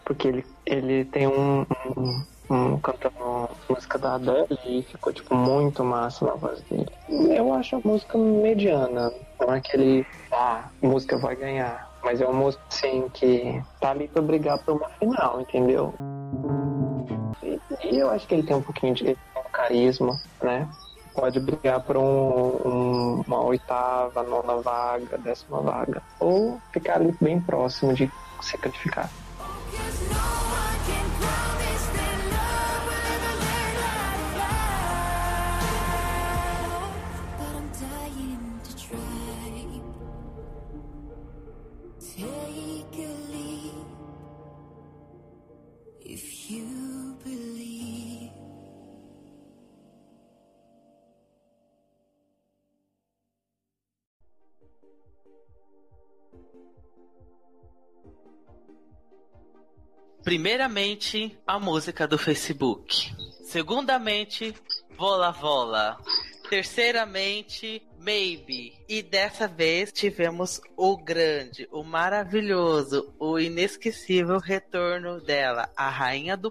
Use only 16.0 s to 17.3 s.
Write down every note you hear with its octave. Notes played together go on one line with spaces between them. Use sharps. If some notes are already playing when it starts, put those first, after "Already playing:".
Already playing: C#3
C3
D3
C#3
C#3
C3
B2
A2